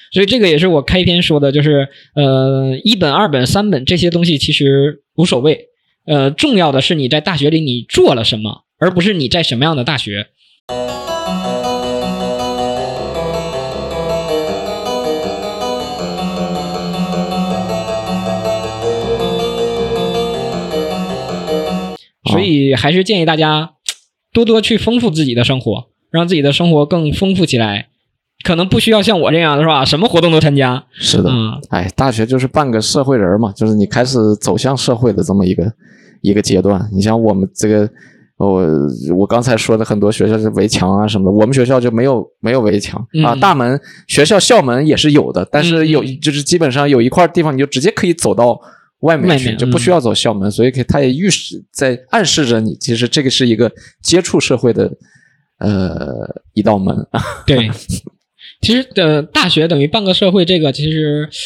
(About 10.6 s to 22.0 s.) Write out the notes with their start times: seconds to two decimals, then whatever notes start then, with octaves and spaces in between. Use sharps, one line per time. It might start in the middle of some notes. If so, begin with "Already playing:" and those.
10.69 B2
10.88 C#4
11.07 E4
11.26 F#3
11.44 B2
11.64 B3
11.83 B2
12.02 F#3
12.20 B2
12.39 B3
12.58 B2
12.77 C3
12.97 C#2
13.15 E3
13.34 A3
13.53 C3
13.72 C#2
13.91 E3
14.09 A3
14.28 D#3
14.47 G2
14.66 G#3
14.86 B3
15.04 D#3
15.23 G2
15.43 G#3
15.61 B3
15.80 D3
15.99 F2
16.18 F#3
16.37 F2
16.55 D3
16.74 F2
16.94 F#3
17.13 F2
17.31 F#3
17.50 A2
17.69 A3
17.88 A2
18.07 F#3
18.26 A2
18.45 A3
18.64 A2
18.82 A#2
19.01 C2
19.20 F3
19.39 A#3
19.58 A#2
19.77 C2
19.96 F3
20.14 A#3
20.34 C3
20.52 F2
20.71 D#3
20.91 F#3
21.09 C3
21.29 F2
21.47 D#3
21.66 F#3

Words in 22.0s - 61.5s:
所以还是建议大家多多去丰富自己的生活，让自己的生活更丰富起来。可能不需要像我这样，是吧？什么活动都参加。是的，嗯，哎，大学就是半个社会人嘛，就是你开始走向社会的这么一个一个阶段。你像我们这个，我我刚才说的很多学校是围墙啊什么的，我们学校就没有没有围墙啊，嗯大门学校校门也是有的，但是有嗯就是基本上有一块地方你就直接可以走到外面去，就不需要走校门，所以可以它也预示在暗示着你，其实这个是一个接触社会的呃一道门。对。其实呃，大学等于半个社会，这个其实